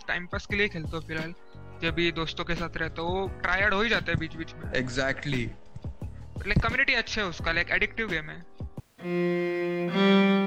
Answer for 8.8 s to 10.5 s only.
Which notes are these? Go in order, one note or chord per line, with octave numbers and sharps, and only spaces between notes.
F3
G3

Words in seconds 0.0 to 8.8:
टाइम पास के लिए खेलते हो फ़िलहाल। जब भी दोस्तों के साथ रहते हो वो ट्रायड हो ही जाता है बीच बीच में। एग्जैक्टली लाइक कम्युनिटी अच्छा है उसका लाइक एडिक्टिव गेम है।